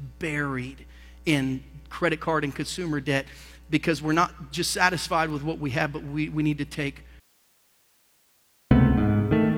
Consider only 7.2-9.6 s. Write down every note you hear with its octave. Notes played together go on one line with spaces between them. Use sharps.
C#2 C3 A3 B3
G#2
D#3 A3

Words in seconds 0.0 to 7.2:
buried in credit card and consumer debt because we're not just satisfied with what we have, but we, we need to take